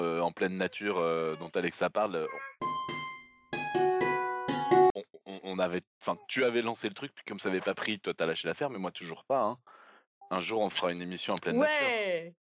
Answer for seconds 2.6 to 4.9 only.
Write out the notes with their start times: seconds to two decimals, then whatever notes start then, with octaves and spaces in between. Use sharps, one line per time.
2.61 C6
2.89 C6
3.53 G#5
3.75 F#4
4.01 B4
4.48 C#4
4.71 F#4